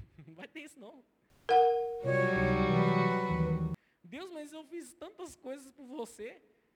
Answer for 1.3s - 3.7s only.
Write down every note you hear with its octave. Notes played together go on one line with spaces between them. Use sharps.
A#4 F#5
C3 F#3 G3 F4 F#4 C#5 D5
C#2 C3 D#4
C3 E3 B4
D#2 D#3 E3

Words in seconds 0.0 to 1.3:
Não vai ter isso não.